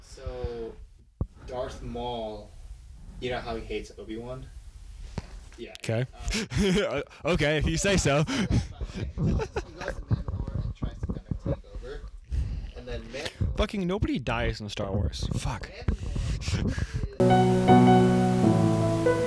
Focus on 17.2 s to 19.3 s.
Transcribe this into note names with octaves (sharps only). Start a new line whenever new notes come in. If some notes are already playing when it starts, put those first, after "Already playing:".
Already playing: B2 F#3
F#5
B2 F#3 F#5
F#5
A2 E3
E5
B4